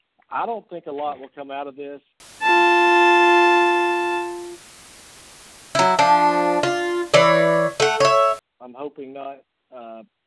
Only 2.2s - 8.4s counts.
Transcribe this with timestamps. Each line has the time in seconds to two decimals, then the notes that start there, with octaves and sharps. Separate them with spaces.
2.42 F4 A5
5.75 F#3 E4
5.99 F3 D4
6.63 F4
7.14 E3 C#5 D5
7.80 A3 F#5
8.00 C#5 E5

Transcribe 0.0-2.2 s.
I don't think a lot will come out of this.